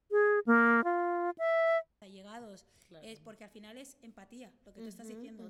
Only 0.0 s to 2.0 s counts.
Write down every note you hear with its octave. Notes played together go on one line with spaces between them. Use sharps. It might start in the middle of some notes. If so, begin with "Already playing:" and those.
G#4
A#3
F4
E5